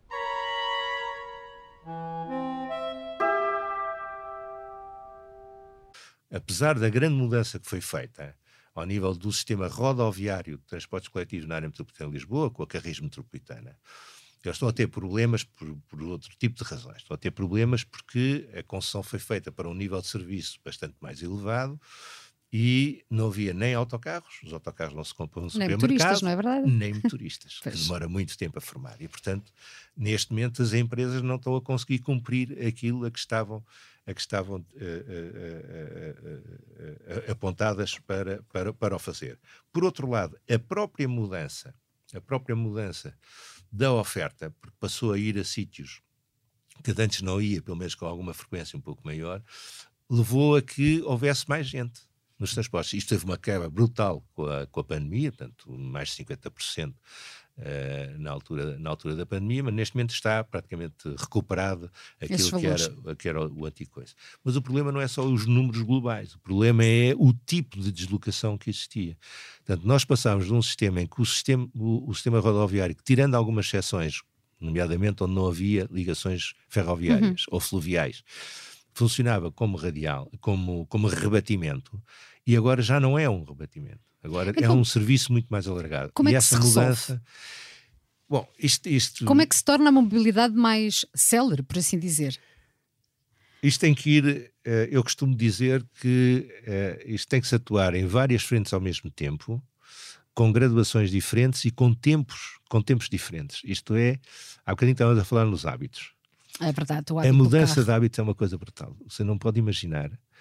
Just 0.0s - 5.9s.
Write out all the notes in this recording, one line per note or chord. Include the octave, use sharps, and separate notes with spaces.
A#4 C#5 A#5 B5
E3
C4
E5
G4 E5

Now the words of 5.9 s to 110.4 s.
apesar da grande mudança que foi feita ao nível do sistema rodoviário de transportes coletivos na área metropolitana de Lisboa, com a Carris Metropolitana, eles estão a ter problemas por, por, outro tipo de razões. Estão a ter problemas porque a concessão foi feita para um nível de serviço bastante mais elevado e não havia nem autocarros, os autocarros não se compram no nem motoristas, não é verdade? Nem motoristas, que demora muito tempo a formar. E, portanto, neste momento as empresas não estão a conseguir cumprir aquilo a que estavam, a que estavam uh, uh, uh, apontadas para, para, para o fazer. Por outro lado, a própria mudança, a própria mudança da oferta, porque passou a ir a sítios que antes não ia, pelo menos com alguma frequência um pouco maior, levou a que houvesse mais gente nos transportes. Isto teve uma quebra brutal com a, com a pandemia, portanto, mais de 50% uh, na, altura, na altura da pandemia, mas neste momento está praticamente recuperado aquilo que era, que era o antigo coisa. Mas o problema não é só os números globais, o problema é o tipo de deslocação que existia. Portanto, nós passámos de um sistema em que o sistema, o, o sistema rodoviário, que, tirando algumas exceções, nomeadamente onde não havia ligações ferroviárias uhum. ou fluviais, funcionava como radial, como, como rebatimento, e agora já não é um rebatimento. Agora então, é um serviço muito mais alargado. Como e é que essa se mudança. Resolve? Bom, isto, isto. Como é que se torna a mobilidade mais célere, por assim dizer? Isto tem que ir, eh, eu costumo dizer que eh, isto tem que se atuar em várias frentes ao mesmo tempo, com graduações diferentes e com tempos, com tempos diferentes. Isto é, há bocadinho estávamos a falar nos hábitos. É verdade. a mudança de hábitos é uma coisa brutal. Você não pode imaginar